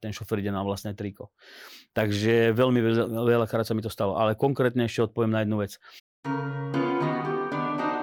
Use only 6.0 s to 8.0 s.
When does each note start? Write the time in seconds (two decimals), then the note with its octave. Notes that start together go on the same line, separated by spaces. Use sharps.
6.24 C#3 A#4
6.74 B3 C#4 F4 B4 F#5
7.00 D#3 G3 B3 F#4
7.25 G4
7.52 D#3 B3 D4 D5
7.78 D4 D#4 F#4 C5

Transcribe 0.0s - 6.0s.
Ten šofer ide na vlastné triko. Takže veľmi veľakrát sa mi to stalo. Ale konkrétne ešte odpoviem na jednu vec.